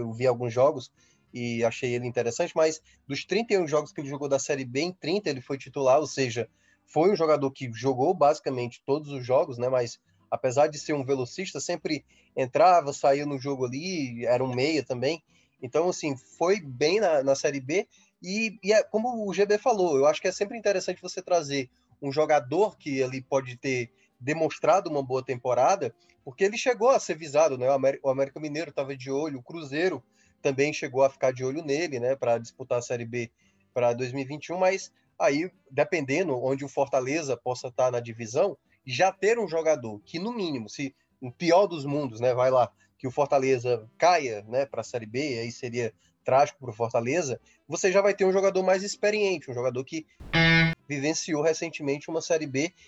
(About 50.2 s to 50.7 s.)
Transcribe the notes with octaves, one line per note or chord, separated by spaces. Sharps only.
E3